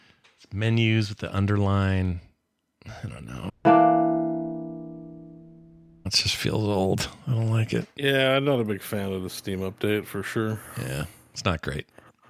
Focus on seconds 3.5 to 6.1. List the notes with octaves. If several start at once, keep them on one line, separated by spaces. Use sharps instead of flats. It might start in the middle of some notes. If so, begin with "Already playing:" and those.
E3 A#3 D4